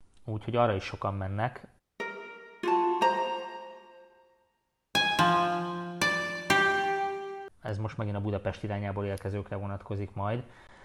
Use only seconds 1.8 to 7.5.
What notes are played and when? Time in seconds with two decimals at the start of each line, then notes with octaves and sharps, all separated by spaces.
2.00 A#4
2.63 F4 F#4 A5
3.01 C5 A#5
4.95 G#5
5.19 F3
6.01 D5
6.50 G4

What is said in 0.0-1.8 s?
úgyhogy arra is sokan mennek.